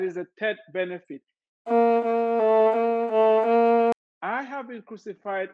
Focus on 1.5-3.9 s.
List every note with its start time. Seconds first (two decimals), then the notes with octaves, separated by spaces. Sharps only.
1.69 A#3
2.05 A#3
2.39 A3
2.76 A#3
3.11 A3
3.47 A#3